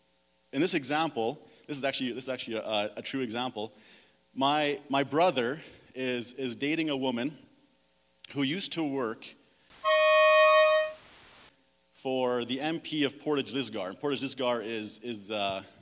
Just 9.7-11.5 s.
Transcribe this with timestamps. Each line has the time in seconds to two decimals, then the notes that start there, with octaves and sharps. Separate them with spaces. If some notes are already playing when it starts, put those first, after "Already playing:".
9.85 D#5 C#6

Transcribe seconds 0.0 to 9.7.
in this example, this is actually, this is actually a, a true example. My, my brother is, is dating a woman who used to work